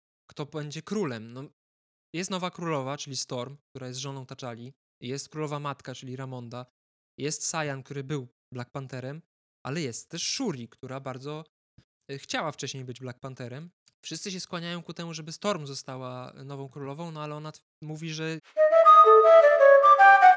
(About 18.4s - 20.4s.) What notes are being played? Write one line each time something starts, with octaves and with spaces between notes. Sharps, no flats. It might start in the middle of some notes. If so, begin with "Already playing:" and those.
D#5
E5
D#6
A4
E5
D5
C#5
D6
G5
F#5